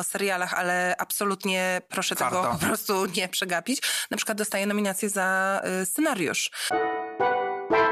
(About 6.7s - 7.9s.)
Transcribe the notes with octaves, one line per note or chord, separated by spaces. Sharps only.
E4 A4 D#5 F#5
G4 B4 F#5
E4 A4 E5 G5 C6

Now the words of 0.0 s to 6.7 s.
o serialach, ale absolutnie proszę Warto. tego po prostu nie przegapić. Na przykład dostaje nominację za y, scenariusz.